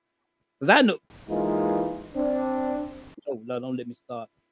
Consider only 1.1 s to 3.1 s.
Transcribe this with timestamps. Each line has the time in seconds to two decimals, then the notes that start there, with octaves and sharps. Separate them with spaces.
1.29 E3 G#3 A#3 D#4 F4
2.15 C4 D4